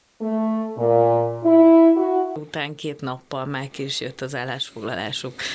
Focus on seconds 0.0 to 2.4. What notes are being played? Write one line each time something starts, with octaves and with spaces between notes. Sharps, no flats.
A3
A#2
E4
F#4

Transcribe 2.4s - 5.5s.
után két nappal meg is jött az állásfoglalásuk.